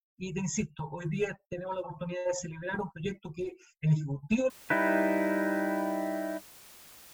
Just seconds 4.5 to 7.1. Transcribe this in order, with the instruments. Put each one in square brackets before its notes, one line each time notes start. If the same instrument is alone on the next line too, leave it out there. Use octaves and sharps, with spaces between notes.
[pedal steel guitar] G3 D#4 E4 B4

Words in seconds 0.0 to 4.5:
Y te insisto, hoy día tenemos la oportunidad de celebrar un proyecto que el Ejecutivo